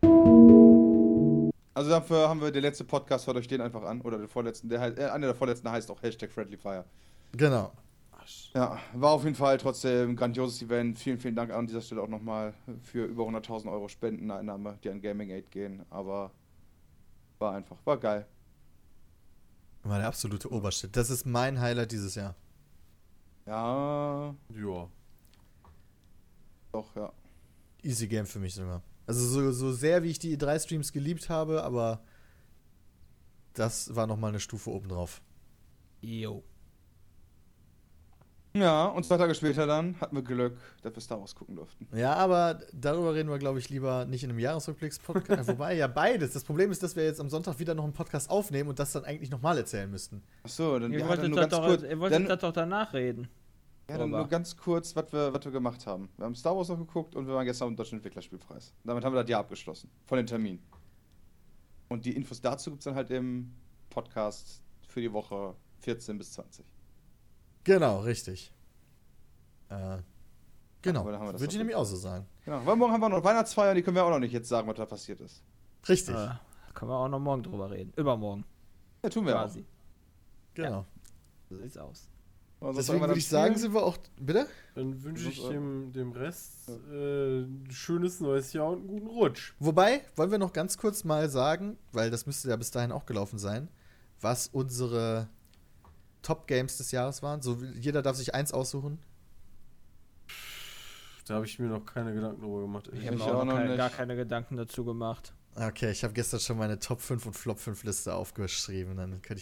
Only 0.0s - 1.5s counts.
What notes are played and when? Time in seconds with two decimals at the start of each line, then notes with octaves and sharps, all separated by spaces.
0.03 E4
0.26 A#3
0.49 G#4
0.72 A#3
0.94 D#4
1.17 D3